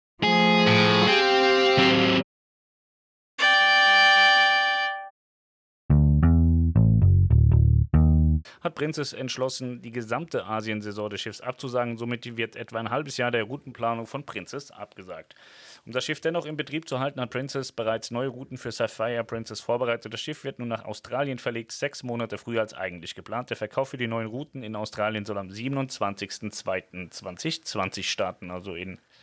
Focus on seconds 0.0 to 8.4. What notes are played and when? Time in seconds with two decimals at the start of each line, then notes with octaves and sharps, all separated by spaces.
0.23 F3 A3 G#4
0.67 A2
1.08 G4 C5 F5 G5
1.78 F#3 C4
3.38 D5 G5
5.90 D2
6.23 E2
6.76 A1
7.02 F#1
7.30 D1
7.52 D1
7.94 D#2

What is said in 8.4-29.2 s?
hat Princess entschlossen, die gesamte Asiensaison des Schiffs abzusagen. Somit wird etwa ein halbes Jahr der Routenplanung von Princess abgesagt. Um das Schiff dennoch in Betrieb zu halten, hat Princess bereits neue Routen für Sapphire Princess vorbereitet. Das Schiff wird nun nach Australien verlegt, sechs Monate früher als eigentlich geplant. Der Verkauf für die neuen Routen in Australien soll am 27.02.2020 starten, also in